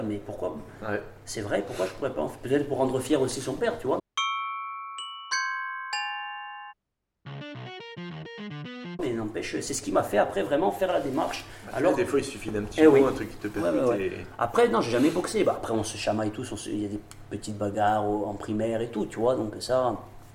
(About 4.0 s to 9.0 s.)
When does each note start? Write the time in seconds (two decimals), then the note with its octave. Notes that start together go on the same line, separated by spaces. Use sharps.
4.17 C#6 E6 C#7 D7
4.98 F#7
5.31 C6 G6 G#6 C#7
5.93 G#5 A6 F7
7.26 C#2
7.41 D4
7.55 B1
7.66 F#4
7.80 A#4
7.97 F3
8.11 D#2
8.26 A#4
8.38 G#3
8.50 D3
8.65 B3
8.84 F3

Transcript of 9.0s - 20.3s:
mais n'empêche, c'est ce qui m'a fait après vraiment faire la démarche. Après, Alors, des fois, il suffit d'un petit Eh mot, oui. un truc qui te pète Ouais, et- Après, non, j'ai jamais boxé. Bah, après, on se chamaille tous, se- il y a des petites bagarres en primaire et tout, tu vois, donc ça.